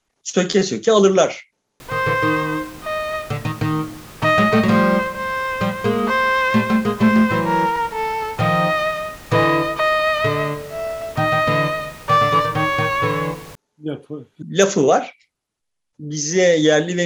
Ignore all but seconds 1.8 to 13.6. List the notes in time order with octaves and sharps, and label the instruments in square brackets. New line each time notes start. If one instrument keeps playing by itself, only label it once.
[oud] D#3 [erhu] C5
[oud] D3 E3
D#3
[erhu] D#5
[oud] D3
D#3
D#3
[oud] D#3 [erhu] D#5
[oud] F#3 G#3
G3 A3
F#3
[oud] F3 G3 [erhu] C5
[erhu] C5
[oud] F3 G3
G#3 A#3
[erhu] C5
[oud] G3 A3
G3 A3
G#3 A#3
[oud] G3 A3 [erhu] C5
[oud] F3 G3
E3 F#3
[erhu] A#4
A4
[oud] D#3 F3 [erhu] D#5
[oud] D3 E3 [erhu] D#5
[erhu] D#5
[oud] D3
[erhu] E5
[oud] D#3 [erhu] D#5
[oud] D#3
D3 E3
[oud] D#3 [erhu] D5
[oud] D3
D3 E3
D#3
[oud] D#3 [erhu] C#5
[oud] D#3
D3 E3